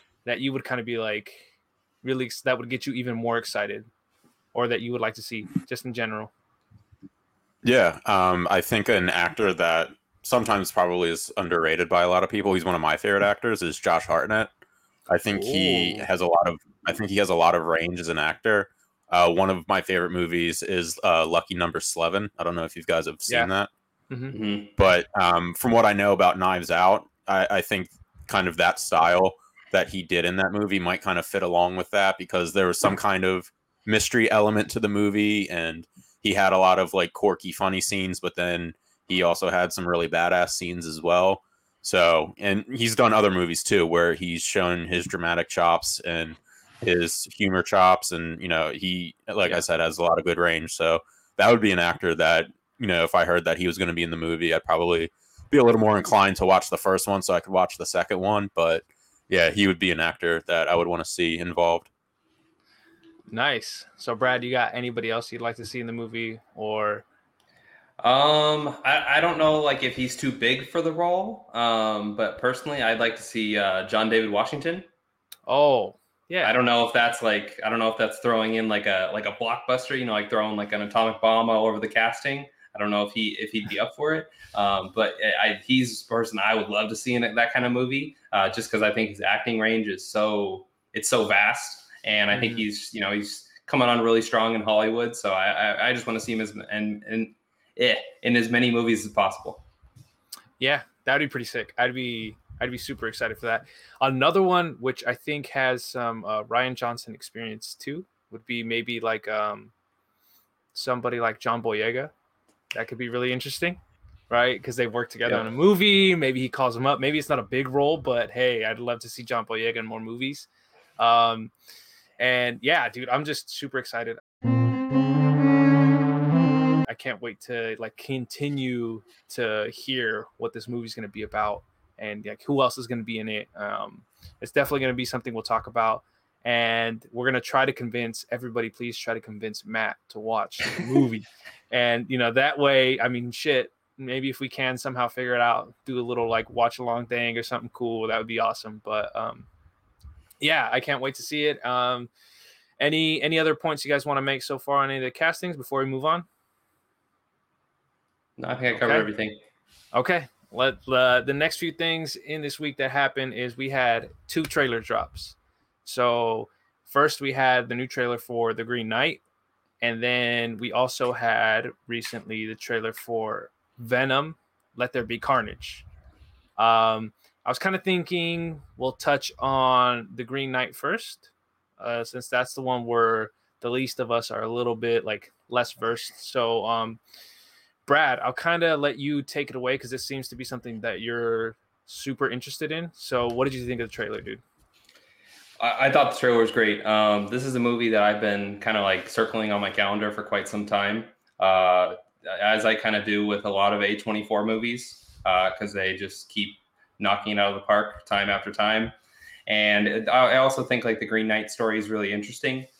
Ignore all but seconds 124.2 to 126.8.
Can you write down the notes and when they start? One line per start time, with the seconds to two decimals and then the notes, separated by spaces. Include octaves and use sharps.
124.43 A#2 C4
124.90 C#3 C4
125.14 D3
125.38 C#4
126.32 E3 C4
126.46 D3
126.55 D#3